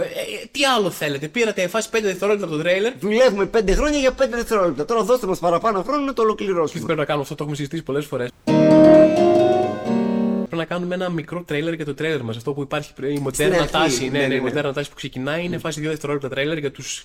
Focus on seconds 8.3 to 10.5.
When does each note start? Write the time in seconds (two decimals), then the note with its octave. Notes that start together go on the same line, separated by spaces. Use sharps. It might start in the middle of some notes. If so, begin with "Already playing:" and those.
8.47 D#2 D#3 G3 C4 D#4
8.71 D#4
8.84 F4
8.94 E4
9.16 G#2 F3 G#3 B3 D4 F4
9.35 F4
9.39 F#4
9.52 C#5
9.63 C5
9.85 C3 E3 G3 A#3 C#5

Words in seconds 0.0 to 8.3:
Ε, ε, τι άλλο θέλετε; Πήρατε φάση 5 δευτερόλεπτα από το τρέιλερ. Δουλεύουμε 5 χρόνια για 5 δευτερόλεπτα. Τώρα δώστε μας παραπάνω χρόνο να το Τι ολοκληρώσουμε. πρέπει να κάνουμε αυτό, το έχουμε συζητήσει πολλές φορές.